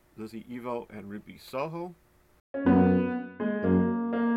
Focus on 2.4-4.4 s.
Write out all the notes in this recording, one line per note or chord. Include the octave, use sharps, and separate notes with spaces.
C#4
F#2 B3
G#3
F#2 A#3
A#3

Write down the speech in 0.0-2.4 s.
Lizzie Evo and Ruby Soho.